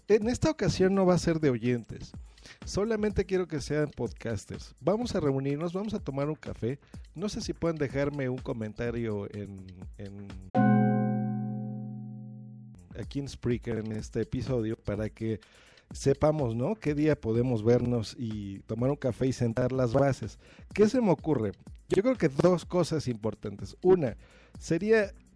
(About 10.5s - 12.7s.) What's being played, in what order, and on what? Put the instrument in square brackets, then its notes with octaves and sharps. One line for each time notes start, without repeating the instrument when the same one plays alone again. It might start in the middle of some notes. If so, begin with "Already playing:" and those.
[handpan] B2 G#3 C4 C5 F#5